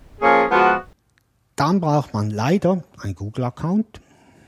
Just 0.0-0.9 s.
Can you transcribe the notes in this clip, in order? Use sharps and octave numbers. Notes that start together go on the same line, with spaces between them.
F3 A#3 C#4 G#4
F3 G#3 B3 F#4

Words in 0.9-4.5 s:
Dann braucht man leider einen Google-Account,